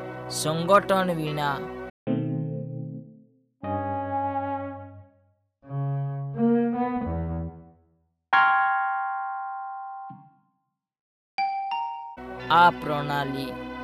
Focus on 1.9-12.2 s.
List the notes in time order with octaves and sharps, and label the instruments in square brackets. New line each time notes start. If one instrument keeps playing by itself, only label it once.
[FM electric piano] B2 D#3 A3 C4
[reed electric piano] G2 D#5 [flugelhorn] C#4 [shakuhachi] G#5
[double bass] C#3
A#3
B3
E2
[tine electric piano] G5 A#5 C6 C#6 F6 G#6
[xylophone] G5
A#5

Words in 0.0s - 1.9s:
સંગઠન વિના